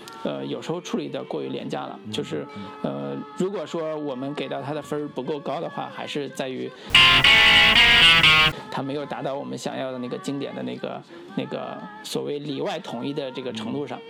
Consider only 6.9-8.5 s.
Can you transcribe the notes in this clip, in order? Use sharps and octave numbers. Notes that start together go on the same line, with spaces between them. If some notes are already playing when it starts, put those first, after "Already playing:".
C3 F4
A3 C#4
A#3 B3
E3
D#3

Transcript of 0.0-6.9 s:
呃有时候处理的过于廉价了。就是呃如果说我们给到他的分不够高的话，还是在于